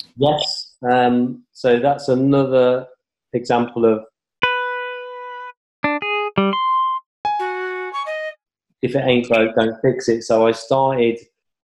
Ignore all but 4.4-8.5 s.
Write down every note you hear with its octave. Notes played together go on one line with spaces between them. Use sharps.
B4
D4
G#4
G3
C6
G#5
F#4
C#6
D#5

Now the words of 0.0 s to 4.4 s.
Yes. Um, so that's another example of